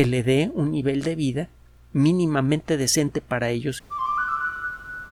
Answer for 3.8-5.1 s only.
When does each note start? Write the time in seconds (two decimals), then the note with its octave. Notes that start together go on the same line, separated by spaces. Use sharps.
3.91 D6
3.98 C6
4.06 D6
4.18 F#6
4.29 E6
4.39 F#6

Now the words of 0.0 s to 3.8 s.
le dé un nivel de vida mínimamente decente para ellos